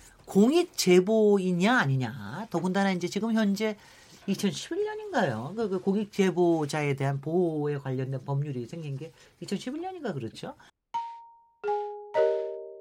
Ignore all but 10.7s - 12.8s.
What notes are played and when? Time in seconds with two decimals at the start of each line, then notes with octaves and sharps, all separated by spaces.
10.94 A#5
11.64 G#4 G#5
12.14 G4 A#4 C#5 D#5 A#5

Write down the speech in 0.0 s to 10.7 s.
공익 제보이냐 아니냐. 더군다나 이제 지금 현재 2011년인가요? 그, 그 공익 제보자에 대한 보호에 관련된 법률이 생긴 게 2011년인가 그렇죠?